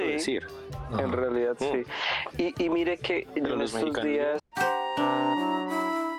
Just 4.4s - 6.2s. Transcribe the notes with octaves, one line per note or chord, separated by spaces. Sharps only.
G4 C5 F#5 A#5
C3 D4 B4
F#3 E4
E4 B5